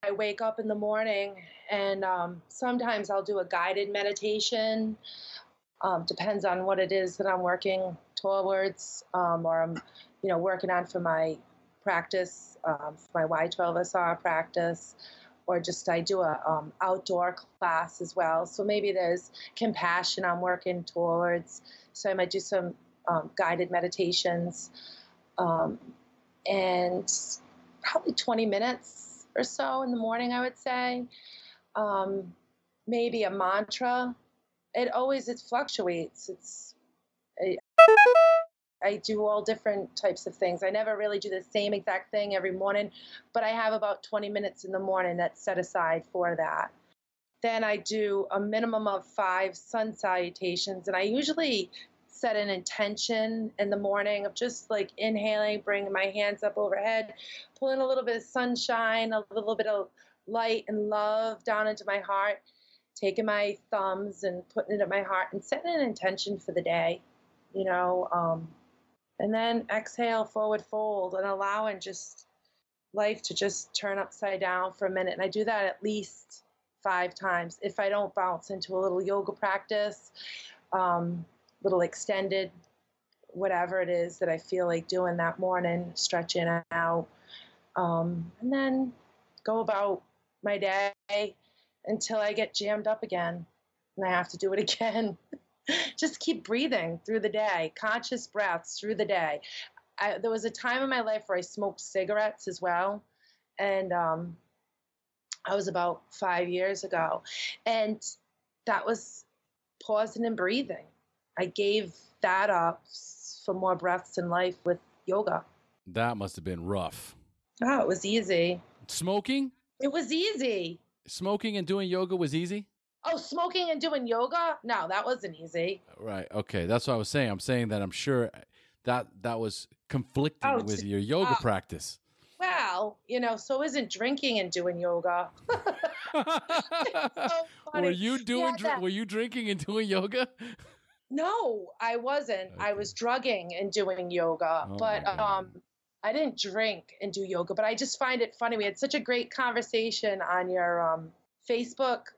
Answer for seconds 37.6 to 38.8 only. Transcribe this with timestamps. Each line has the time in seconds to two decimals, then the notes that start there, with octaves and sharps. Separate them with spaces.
37.79 E5
37.88 A4
37.97 G#5
38.06 B4
38.15 E5